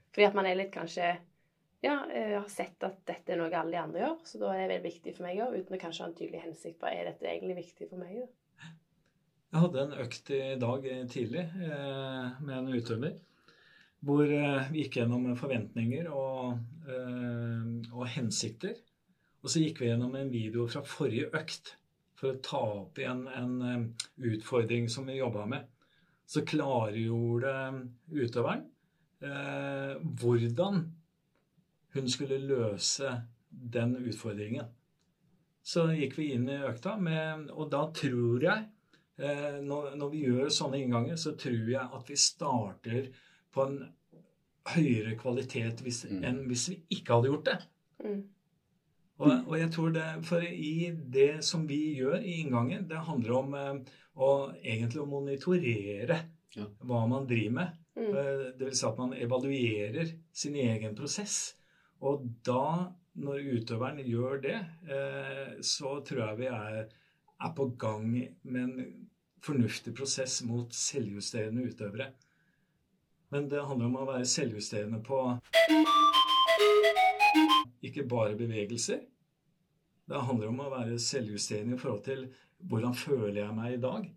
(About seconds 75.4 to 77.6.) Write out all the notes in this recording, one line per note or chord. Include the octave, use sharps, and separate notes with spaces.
E5
D#4
D6
C6
C6
E5
G#4
E5
F#5
G#5
D#4
C6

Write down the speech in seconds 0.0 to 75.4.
Fordi at man er litt kanskje ja, jeg har sett at dette er noe alle de andre gjør, så da er det veldig viktig for meg òg, uten å kanskje ha en tydelig hensikt på er dette egentlig viktig for meg. Da? Jeg hadde en økt i dag tidlig eh, med en utøver. Hvor eh, vi gikk gjennom forventninger og, eh, og, hensikter. Og så gikk vi gjennom en video fra forrige økt for å ta opp igjen en eh, utfordring som vi jobba med. Så klargjorde utøveren eh, hvordan hun skulle løse den utfordringen. Så gikk vi inn i økta, med, og da tror jeg Eh, når, når, vi gjør sånne innganger, så tror jeg at vi starter på en høyere kvalitet hvis, mm. enn hvis vi ikke hadde gjort det. Mm. Og, og, jeg tror det, For i det som vi gjør i inngangen, det handler om eh, å egentlig å monitorere ja. hva man driver med. Mm. Eh, det vil si at man evaluerer sin egen prosess. Og da, når utøveren gjør det, eh, så tror jeg vi er, er på gang med en fornuftig prosess mot selvjusterende utøvere. Men det handler om å være selvjusterende på